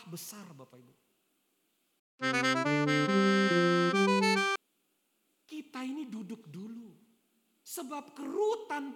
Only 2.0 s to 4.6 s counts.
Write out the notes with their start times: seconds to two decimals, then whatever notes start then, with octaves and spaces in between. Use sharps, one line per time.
2.22 C3 C4
2.33 B3
2.43 C4
2.55 E4
2.65 D3 D4
2.86 C4
3.07 G3 C4
3.50 F3
3.93 G3 G4
4.07 B4
4.21 A4
4.36 G4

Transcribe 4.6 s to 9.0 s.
Kita ini duduk dulu. Sebab kerutan